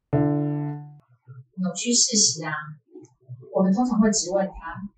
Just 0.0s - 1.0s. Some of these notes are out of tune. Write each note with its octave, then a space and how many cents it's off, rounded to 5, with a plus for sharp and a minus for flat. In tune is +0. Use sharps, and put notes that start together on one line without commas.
D3 +0 E4 +40